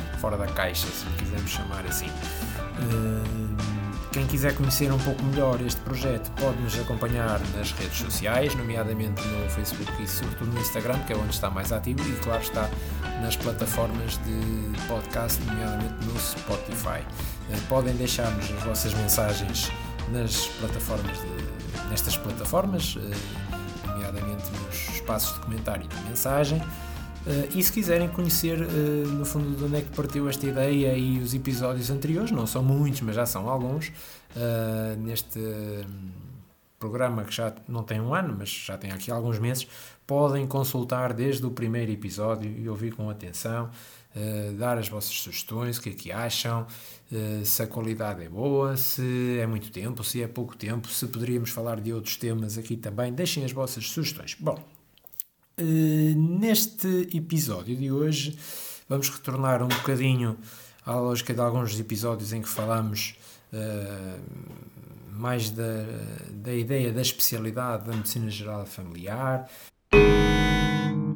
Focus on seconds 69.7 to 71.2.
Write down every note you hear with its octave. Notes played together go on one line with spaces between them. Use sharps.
F#1 G#2 D3 D#3 B3 G#4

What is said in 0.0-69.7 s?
fora da caixa, se quisermos chamar assim. Hum, quem quiser conhecer um pouco melhor este projeto pode nos acompanhar nas redes sociais, nomeadamente no Facebook e sobretudo no Instagram, que é onde está mais ativo, e claro está nas plataformas de podcast, nomeadamente no Spotify. Hum, podem deixar-nos as vossas mensagens nas plataformas de, nestas plataformas, hum, nomeadamente nos espaços de comentário e de mensagem. Uh, e se quiserem conhecer, uh, no fundo, de onde é que partiu esta ideia e os episódios anteriores, não são muitos, mas já são alguns, uh, neste programa que já não tem um ano, mas já tem aqui alguns meses, podem consultar desde o primeiro episódio e ouvir com atenção, dar as vossas sugestões, o que é que acham, se a qualidade é boa, se é muito tempo, se é pouco tempo, se poderíamos falar de outros temas aqui também, deixem as vossas sugestões. Bom, neste episódio de hoje, vamos retornar um bocadinho à lógica de alguns episódios em que falamos uh, mais da, da ideia da especialidade da medicina geral familiar,